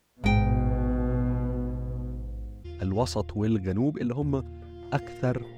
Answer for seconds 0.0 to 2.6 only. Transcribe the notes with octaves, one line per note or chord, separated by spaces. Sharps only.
A1 G#2 B2 G5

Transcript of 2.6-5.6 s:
الوسط والجنوب اللي هم أكثر